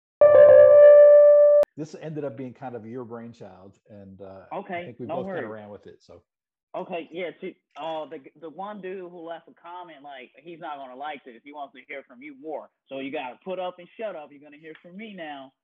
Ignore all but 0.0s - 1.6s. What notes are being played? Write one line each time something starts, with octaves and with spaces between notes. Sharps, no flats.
D5
C5
D5